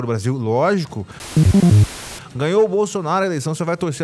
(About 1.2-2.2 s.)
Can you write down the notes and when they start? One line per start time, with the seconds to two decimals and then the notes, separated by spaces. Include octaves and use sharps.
1.37 D#3
1.45 F#2
1.54 G3
1.62 F3
1.71 G#2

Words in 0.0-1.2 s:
do Brasil? Lógico.